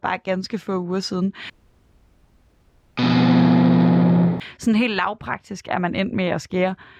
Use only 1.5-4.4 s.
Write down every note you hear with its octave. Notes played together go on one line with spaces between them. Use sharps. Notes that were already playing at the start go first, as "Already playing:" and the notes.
F2 B2